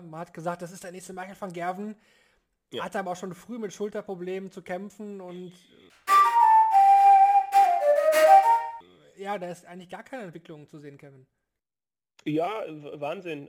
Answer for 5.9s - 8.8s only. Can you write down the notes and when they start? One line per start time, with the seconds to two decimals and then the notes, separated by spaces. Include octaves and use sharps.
6.09 D6
6.25 A#5
6.40 A5
6.71 G5
7.53 G5
7.65 F5
7.81 D5
7.96 D#5
8.12 D#5
8.27 G5
8.43 A#5